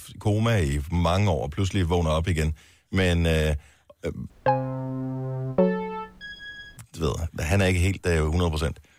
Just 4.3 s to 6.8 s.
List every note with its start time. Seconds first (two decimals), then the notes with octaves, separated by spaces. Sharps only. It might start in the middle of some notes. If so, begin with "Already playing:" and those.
4.46 C3 C5 G#5
5.58 F#3 A4
6.21 G#6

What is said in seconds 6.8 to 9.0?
du ved, han er ikke helt øh, 100%.